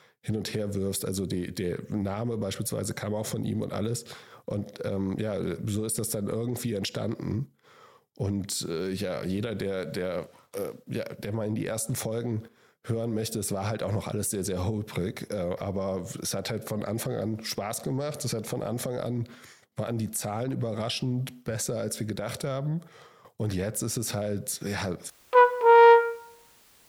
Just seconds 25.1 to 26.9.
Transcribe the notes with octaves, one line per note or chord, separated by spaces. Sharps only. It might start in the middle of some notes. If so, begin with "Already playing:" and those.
B4
A#4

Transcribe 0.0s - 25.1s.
hin und her wirfst. Also die, der Name beispielsweise kam auch von ihm und alles. Und ähm, ja, so ist das dann irgendwie entstanden. Und äh, ja, jeder, der, der, äh, ja, der mal in die ersten Folgen hören möchte, es war halt auch noch alles sehr, sehr holprig. Äh, aber es hat halt von Anfang an Spaß gemacht. Es hat von Anfang an waren die Zahlen überraschend besser, als wir gedacht haben. Und jetzt ist es halt, ja,